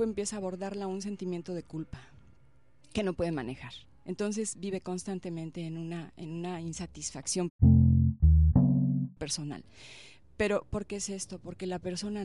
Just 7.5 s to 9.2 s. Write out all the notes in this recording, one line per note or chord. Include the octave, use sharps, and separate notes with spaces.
F2 C3 A3
D#2
C#3 F#3 B3 C4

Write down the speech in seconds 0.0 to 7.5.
empieza a abordarla un sentimiento de culpa que no puede manejar. Entonces vive constantemente en una, en una insatisfacción